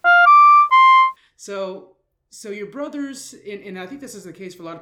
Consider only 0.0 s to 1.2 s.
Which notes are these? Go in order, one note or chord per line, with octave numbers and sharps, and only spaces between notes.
F5
D6
C6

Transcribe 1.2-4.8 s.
so so your brothers and, and i think this is the case for a lot of